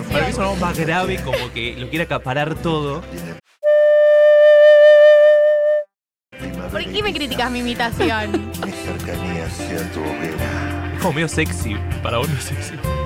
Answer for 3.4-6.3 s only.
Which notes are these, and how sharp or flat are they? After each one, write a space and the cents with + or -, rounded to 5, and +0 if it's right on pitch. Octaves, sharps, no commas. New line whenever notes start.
D5 +30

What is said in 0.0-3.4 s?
para mí es algo más grave, como que lo quiere acaparar todo.